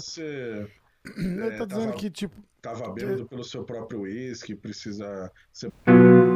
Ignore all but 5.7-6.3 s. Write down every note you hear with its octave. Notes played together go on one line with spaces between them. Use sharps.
B2 F#3 B3 F4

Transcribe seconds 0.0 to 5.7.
ser- Ele é, tá dizendo tava- que, tipo, Tava bêbado pelo seu próprio uísque, precisa ser